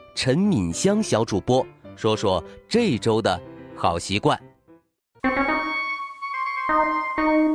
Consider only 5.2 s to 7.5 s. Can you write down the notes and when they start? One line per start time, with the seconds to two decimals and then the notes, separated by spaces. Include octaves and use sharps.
5.24 C4 C#6
5.37 C#4
5.48 D#4
6.21 C#6
6.33 C6
6.45 C#6
6.57 C6
6.69 D#4
7.17 D#4 C#6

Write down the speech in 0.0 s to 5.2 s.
陈敏香小主播说说这周的好习惯。